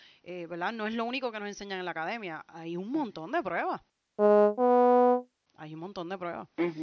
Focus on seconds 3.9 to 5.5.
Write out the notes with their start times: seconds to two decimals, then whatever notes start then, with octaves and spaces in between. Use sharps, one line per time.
4.19 G#3
4.59 B3